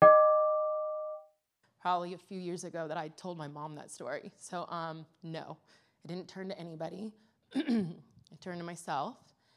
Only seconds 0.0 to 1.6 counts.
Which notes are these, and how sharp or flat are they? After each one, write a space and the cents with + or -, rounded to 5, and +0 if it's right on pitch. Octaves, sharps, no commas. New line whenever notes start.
D#5 -15 G5 +0 D6 +0